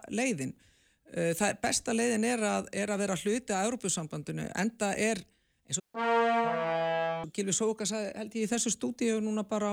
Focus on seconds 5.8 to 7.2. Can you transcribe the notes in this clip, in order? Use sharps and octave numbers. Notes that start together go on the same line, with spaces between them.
A#3
E3